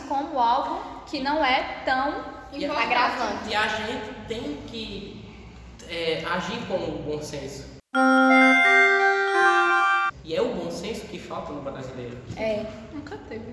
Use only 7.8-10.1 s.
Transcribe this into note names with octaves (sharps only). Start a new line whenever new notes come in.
C4 F6
F6
F5
G6
G6
G4 A#6
G5
F6
F4 G6
D6
F6
G5
D6